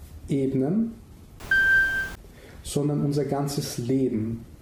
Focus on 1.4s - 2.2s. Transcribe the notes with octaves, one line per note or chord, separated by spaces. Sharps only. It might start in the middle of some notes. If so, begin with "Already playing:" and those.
G6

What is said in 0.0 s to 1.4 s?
ebnen,